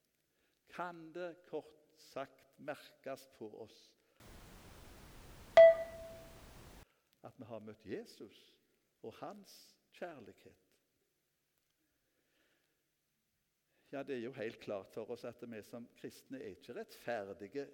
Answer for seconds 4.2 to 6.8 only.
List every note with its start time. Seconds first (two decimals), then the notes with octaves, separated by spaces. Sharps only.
5.57 E5